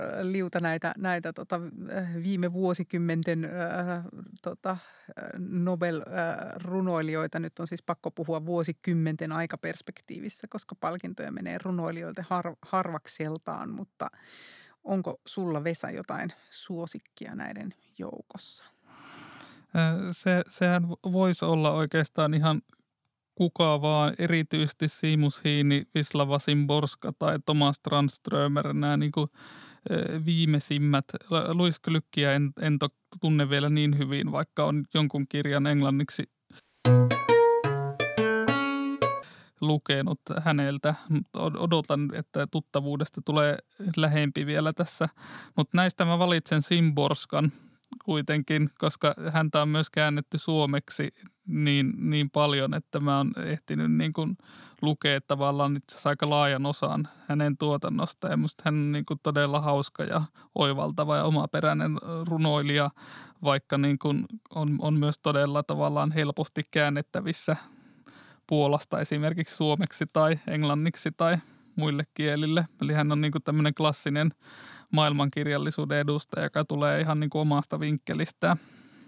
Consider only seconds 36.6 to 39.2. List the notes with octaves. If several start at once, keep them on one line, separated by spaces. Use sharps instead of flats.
B2
C#5
A#4
C#3
D5
A3
C#4
C#5